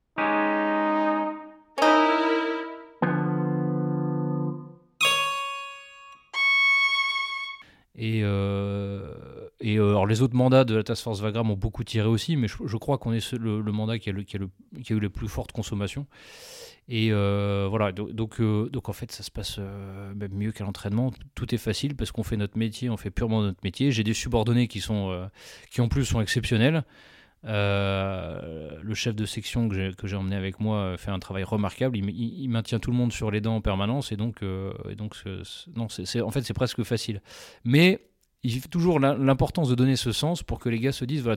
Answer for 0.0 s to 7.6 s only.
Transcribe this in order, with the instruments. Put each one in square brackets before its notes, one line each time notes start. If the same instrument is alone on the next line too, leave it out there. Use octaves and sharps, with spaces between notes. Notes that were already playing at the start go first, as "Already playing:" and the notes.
[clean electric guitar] G#3 C#4 G4 [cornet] D#4
[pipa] C#4 D#4 [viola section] E4 A#4
[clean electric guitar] D3 F3 B3
[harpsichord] C#5 C#6 D#6
[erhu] C#6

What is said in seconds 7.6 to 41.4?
Et, euh, euh, alors les autres mandats de la Task Force Vagram ont beaucoup tiré aussi, mais je, crois qu'on est le, mandat qui a, eu les plus fortes consommations. Et euh, voilà, donc, en fait, ça se passe même mieux qu'à l'entraînement. Tout est facile parce qu'on fait notre métier, on fait purement notre métier. J'ai des subordonnés qui sont, qui en plus sont exceptionnels. Euh, le chef de section que j'ai, emmené avec moi euh, fait un travail remarquable. Il, maintient tout le monde sur les dents en permanence et donc, euh, non, en fait, c'est presque facile. Mais il toujours l'im- l'importance de donner ce sens pour que les gars se disent voilà,